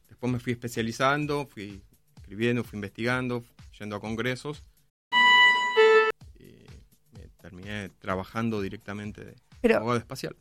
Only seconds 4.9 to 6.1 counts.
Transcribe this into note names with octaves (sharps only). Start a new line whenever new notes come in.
B5
A4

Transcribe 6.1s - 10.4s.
y me terminé trabajando directamente de Pero- abogado espacial.